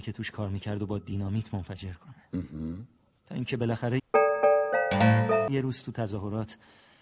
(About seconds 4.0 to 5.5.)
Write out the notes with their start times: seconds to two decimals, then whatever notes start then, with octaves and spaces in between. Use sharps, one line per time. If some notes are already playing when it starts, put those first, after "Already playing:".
4.14 A4 D5 G5 A#5
4.43 A4 D5 G5 A#5
4.73 C5 F5 A#5
4.91 G2
5.00 A2 C5 F5 A#5
5.29 A4 E5 A#5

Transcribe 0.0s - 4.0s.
که توش کار می‌کرد و با دینامیت منفجر کنه. تا اینکه بالاخره